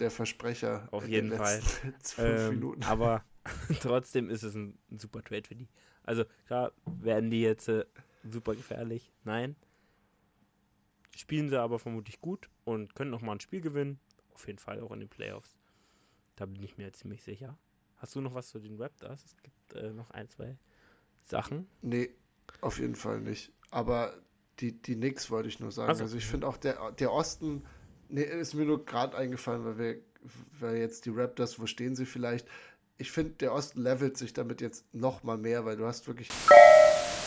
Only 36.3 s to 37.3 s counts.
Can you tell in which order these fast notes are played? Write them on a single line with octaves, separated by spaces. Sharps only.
E6 D5 F5 D#5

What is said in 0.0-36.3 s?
der Versprecher. Auf jeden Fall. Ähm, aber trotzdem ist es ein, ein, super Trade für die. Also klar, werden die jetzt äh, super gefährlich? Nein. Spielen sie aber vermutlich gut und können noch mal ein Spiel gewinnen. Auf jeden Fall auch in den Playoffs. Da bin ich mir ziemlich sicher. Hast du noch was zu den Raptors? Es gibt äh, noch ein, zwei Sachen. Nee, auf jeden Fall nicht. Aber die, die Knicks wollte ich nur sagen. Also, also ich finde auch der, der Osten, nee, ist mir nur gerade eingefallen, weil wir, weil jetzt die Raptors, wo stehen sie vielleicht? Ich finde, der Osten levelt sich damit jetzt noch mal mehr, weil du hast wirklich